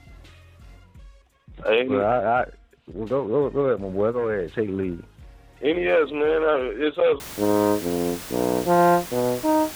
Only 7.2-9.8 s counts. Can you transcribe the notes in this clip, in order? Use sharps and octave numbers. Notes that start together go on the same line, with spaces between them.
G#2
F2
B1
F3
B2
D#4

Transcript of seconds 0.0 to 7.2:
Hey, Well, I, I well, go, go, go ahead, my boy. Go ahead, take lead. NES man, uh, it's us.